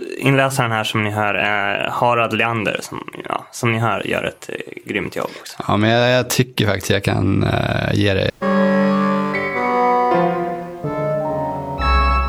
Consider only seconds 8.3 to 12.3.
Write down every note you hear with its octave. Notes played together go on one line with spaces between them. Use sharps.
D3 G3 C#5
G4 B6 C#7
F#3 B3
F3 F4 C5
D3 G#3 D4 A4 D#5
E2 C#3 F#3 G5 A#5
C2 G#5 C#6 D#6 E6 G#6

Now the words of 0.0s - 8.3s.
inläsaren här som ni hör är Harald Leander som, ja, som ni hör gör ett eh, grymt jobb också. Ja, men jag, jag tycker faktiskt jag kan uh, ge det.